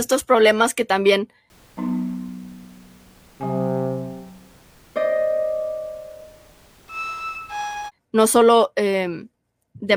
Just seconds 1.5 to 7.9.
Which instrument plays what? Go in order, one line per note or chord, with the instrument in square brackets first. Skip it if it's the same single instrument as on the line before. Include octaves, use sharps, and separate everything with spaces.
[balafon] F#3 B3 D#4
[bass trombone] C3 [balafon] F#3 G#5
[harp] C5 D5 D#5
[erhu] E6
G#5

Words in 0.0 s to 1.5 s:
estos problemas que también